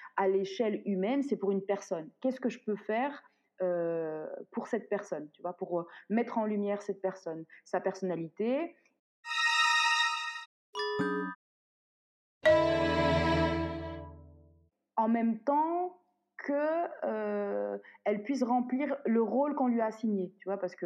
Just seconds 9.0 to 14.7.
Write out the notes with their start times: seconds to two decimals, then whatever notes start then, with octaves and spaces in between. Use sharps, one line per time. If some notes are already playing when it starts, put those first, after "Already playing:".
9.23 A#5 D#6 E6 A#6
10.75 G#4 B5 D6 A6
10.99 F#3 C#4 D4 D#6 G6
12.46 E2 D3 E4 D#5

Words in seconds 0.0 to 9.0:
à l'échelle humaine, c'est pour une personne. Qu'est-ce que je peux faire euh, pour cette personne, tu vois, pour euh, mettre en lumière cette personne, sa personnalité,